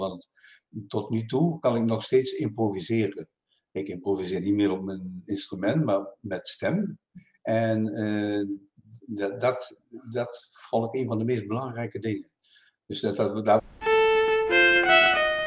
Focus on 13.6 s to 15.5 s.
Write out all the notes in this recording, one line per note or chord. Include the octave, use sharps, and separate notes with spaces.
A4
F4 C5
E5 F#5
D#5